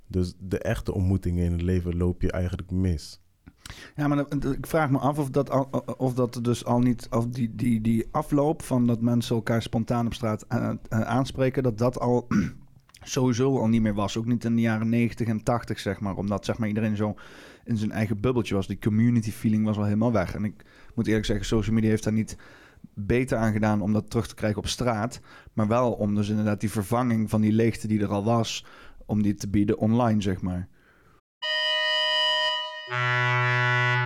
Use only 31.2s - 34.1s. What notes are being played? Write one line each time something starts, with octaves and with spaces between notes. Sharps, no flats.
D#5 B5
B2